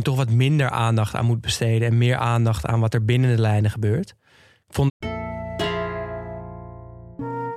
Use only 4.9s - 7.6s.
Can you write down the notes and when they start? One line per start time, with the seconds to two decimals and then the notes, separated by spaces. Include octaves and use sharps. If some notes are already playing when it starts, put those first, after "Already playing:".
5.03 A#1 F2 A#3 A4 E5
5.59 F3 E4 F4 G#4 F5
7.19 B2 C#4 A#4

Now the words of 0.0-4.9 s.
toch wat minder aandacht aan moet besteden. En meer aandacht aan wat er binnen de lijnen gebeurt. Vond